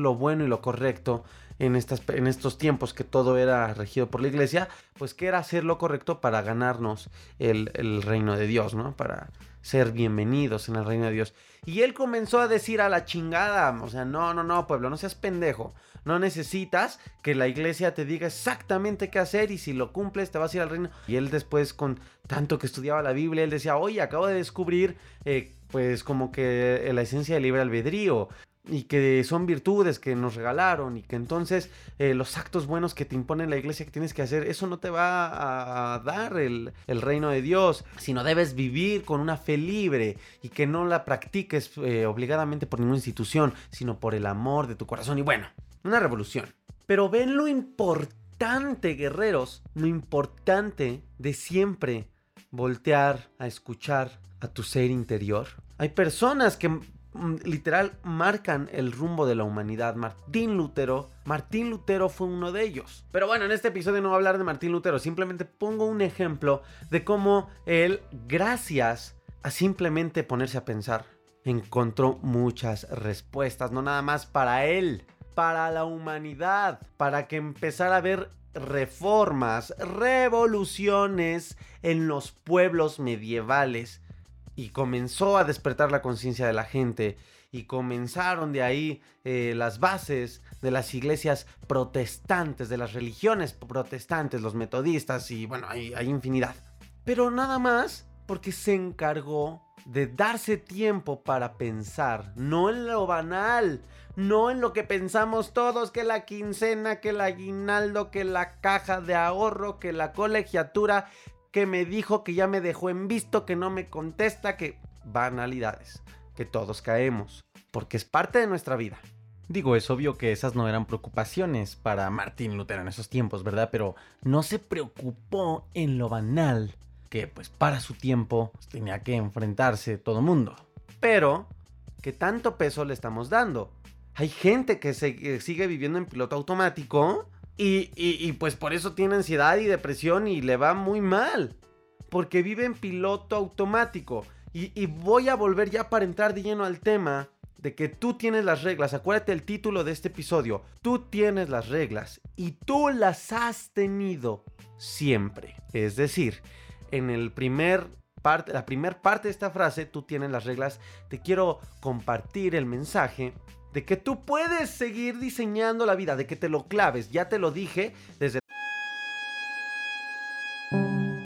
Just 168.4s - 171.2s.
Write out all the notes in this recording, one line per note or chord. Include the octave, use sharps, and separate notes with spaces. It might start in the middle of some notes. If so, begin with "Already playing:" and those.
G#5
C#3 G3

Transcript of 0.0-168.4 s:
lo bueno y lo correcto en, estas, en estos tiempos que todo era regido por la iglesia, pues qué era hacer lo correcto para ganarnos el, el reino de Dios, ¿no? Para ser bienvenidos en el reino de Dios. Y él comenzó a decir a la chingada, o sea, no, no, no, pueblo, no seas pendejo. No necesitas que la iglesia te diga exactamente qué hacer y si lo cumples te vas a ir al reino. Y él después, con tanto que estudiaba la Biblia, él decía, oye, acabo de descubrir, eh, pues como que la esencia del libre albedrío y que son virtudes que nos regalaron y que entonces eh, los actos buenos que te impone la iglesia que tienes que hacer, eso no te va a, dar el, reino de Dios, sino debes vivir con una fe libre y que no la practiques eh, obligadamente por ninguna institución, sino por el amor de tu corazón y bueno, una revolución. Pero ven lo importante, guerreros, lo importante de siempre voltear a escuchar a tu ser interior. Hay personas que literal marcan el rumbo de la humanidad. Martín Lutero, Martín Lutero fue uno de ellos. Pero bueno, en este episodio no voy a hablar de Martín Lutero, simplemente pongo un ejemplo de cómo él, gracias a simplemente ponerse a pensar, encontró muchas respuestas, no nada más para él, para la humanidad, para que empezara a haber reformas, revoluciones en los pueblos medievales y comenzó a despertar la conciencia de la gente y comenzaron de ahí eh, las bases de las iglesias protestantes, de las religiones protestantes, los metodistas y bueno, hay, hay infinidad. Pero nada más porque se encargó de darse tiempo para pensar, no en lo banal, no en lo que pensamos todos, que la quincena, que el aguinaldo, que la caja de ahorro, que la colegiatura, que me dijo que ya me dejó en visto, que no me contesta, que banalidades, que todos caemos, porque es parte de nuestra vida. Digo, es obvio que esas no eran preocupaciones para Martín Lutero en esos tiempos, ¿verdad? Pero no se preocupó en lo banal, que pues para su tiempo tenía que enfrentarse todo mundo. Pero, ¿qué tanto peso le estamos dando? Hay gente que, se, sigue viviendo en piloto automático y, pues por eso tiene ansiedad y depresión y le va muy mal. Porque vive en piloto automático. Y, y voy a volver ya para entrar de lleno al tema de que tú tienes las reglas. Acuérdate el título de este episodio. Tú tienes las reglas y tú las has tenido siempre. Es decir, en el primer parte, la primera parte de esta frase, tú tienes las reglas. Te quiero compartir el mensaje de que tú puedes seguir diseñando la vida, de que te lo claves. Ya te lo dije desde